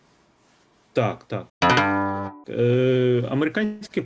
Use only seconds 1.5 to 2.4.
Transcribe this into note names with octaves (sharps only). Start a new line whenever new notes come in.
F2
B2
G2